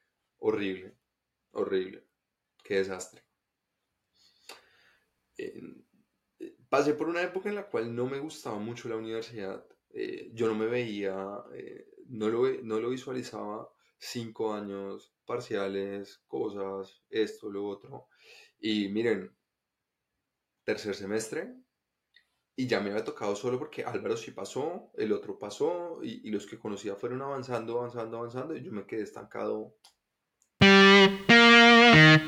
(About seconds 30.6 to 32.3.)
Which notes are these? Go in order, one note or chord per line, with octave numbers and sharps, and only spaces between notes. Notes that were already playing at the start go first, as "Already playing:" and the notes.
G3
A#3
D#3